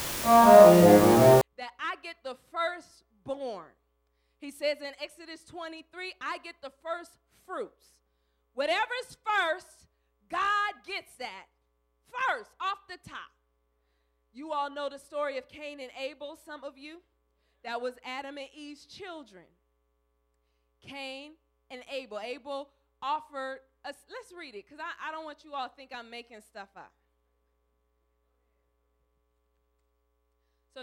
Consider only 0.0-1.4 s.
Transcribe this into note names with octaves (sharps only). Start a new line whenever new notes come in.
A#3
G#3
G3
F3
G#2
A#2
C3